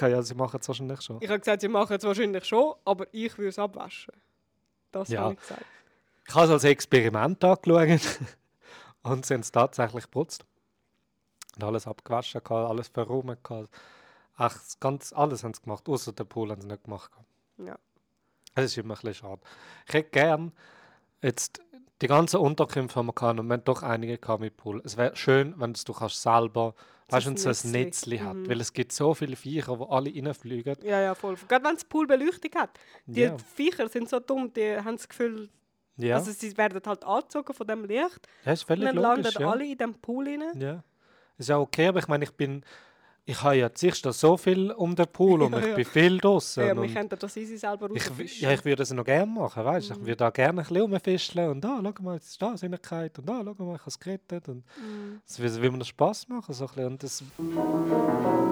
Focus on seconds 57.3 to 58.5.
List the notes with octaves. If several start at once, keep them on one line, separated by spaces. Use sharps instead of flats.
E3
B3 D#4
E3
A#3 D#4
B2
F#3 C#4 E4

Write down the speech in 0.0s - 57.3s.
ja, sie machen es wahrscheinlich schon. Ich habe gesagt, sie machen es wahrscheinlich schon, aber ich würde es abwaschen. Das Ja. habe ich gesagt. Ich habe es als Experiment angeschaut und sie haben es tatsächlich geputzt. Und alles abgewaschen, gehabt, alles verräumt. gehabt. Ach, das ganz alles haben sie gemacht, außer den Pool haben sie nicht gemacht. Ja. Das ist immer ein bisschen schade. Ich hätte gern jetzt die ganzen Unterkünfte haben wir gehabt und wir haben doch einige gehabt mit Pool. Es wäre schön, wenn du kannst selber, weißt wenn es so ein Netzli. Netzli hat. Mhm. Weil es gibt so viele Viecher, die alle reinfliegen. Ja, ja, voll. Gerade wenn das Pool Beleuchtung hat. Die Ja. Viecher sind so dumm, die haben das Gefühl, Ja, also sie werden halt angezogen von dem Licht. ja ist Und völlig dann logisch. landen Ja. alle in dem Pool rein. ja. Ist ja okay, aber ich meine, ich bin, ich habe ja zuerst so viel um den Pool und ich bin viel draußen. Ja, wir und können das easy selber ich, ja, ich würde es noch gerne machen, weißt du? Ich Mhm. würde da gerne ein bisschen rumfischeln und da, schau mal, jetzt ist da Sinnigkeit und da, schau mal, ich habe es gerettet und Mhm. es will, mir das Spaß machen, so ein bisschen. und das,